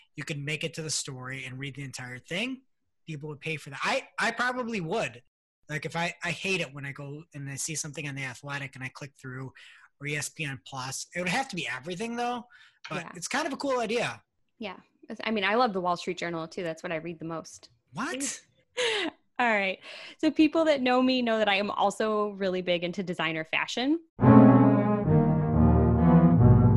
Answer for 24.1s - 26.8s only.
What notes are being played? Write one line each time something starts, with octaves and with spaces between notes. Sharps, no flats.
B2 F#3 G#3 A3 C4 C#4
G#3
G1 D#3 A#3
D#2 A#2 F3
E3 F3 B3
A#1 D#2 G#2 B2